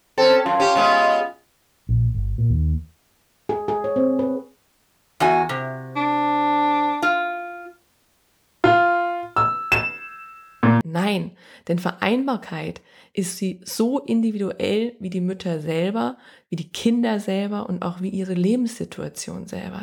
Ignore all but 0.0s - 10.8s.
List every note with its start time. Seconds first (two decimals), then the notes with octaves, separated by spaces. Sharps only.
0.18 C4 C#4 A4
0.46 F#2 F4
0.60 C#4 G4
0.75 G#3 B3 C#4
1.89 A#1
2.15 G1
2.38 A#2
2.50 D#2
3.49 G#4
3.68 G#4
3.84 C#5
3.96 C4
4.19 B4
5.20 E2 F#4 G#5
5.49 C3
5.96 D4
7.02 F4
8.64 F4
9.36 E6
9.72 E7
10.63 A#2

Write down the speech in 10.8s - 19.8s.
Nein, denn Vereinbarkeit ist sie so individuell wie die Mütter selber, wie die Kinder selber und auch wie ihre Lebenssituation selber.